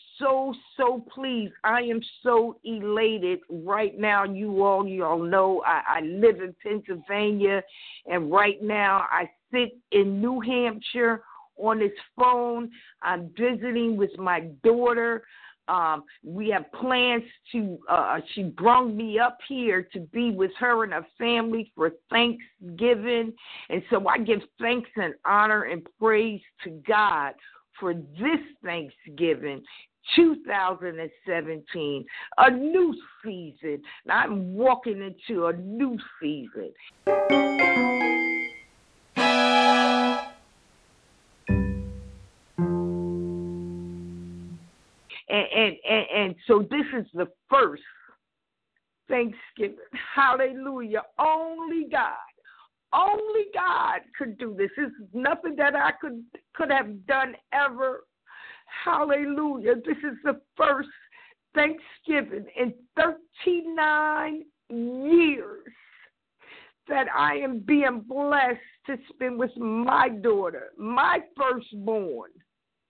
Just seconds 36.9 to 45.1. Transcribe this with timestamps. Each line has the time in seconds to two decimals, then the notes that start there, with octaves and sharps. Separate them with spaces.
37.07 G4 G#4 D5
37.30 C#4 G4 C#7 G7
37.59 F4 C5 F5 C7 D#7
37.76 B3
38.01 E4 A#4 G#5
39.18 B3 D5 E5 G5 G#5
41.47 C2 F#2 G3 B4 A6 D#7
42.58 F2 F3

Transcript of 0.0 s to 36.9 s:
so, so pleased. I am so elated right now. You all, you all know I, I live in Pennsylvania, and right now I sit in New Hampshire on this phone. I'm visiting with my daughter. Um, we have plans to. Uh, she brought me up here to be with her and her family for Thanksgiving, and so I give thanks and honor and praise to God for this Thanksgiving 2017, a new season. I'm walking into a new season.